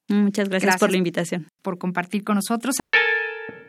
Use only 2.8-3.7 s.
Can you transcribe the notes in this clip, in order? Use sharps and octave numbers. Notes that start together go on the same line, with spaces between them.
A4 A#4 G#5 A5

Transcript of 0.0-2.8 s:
Muchas gracias por la invitación. Por compartir con nosotros.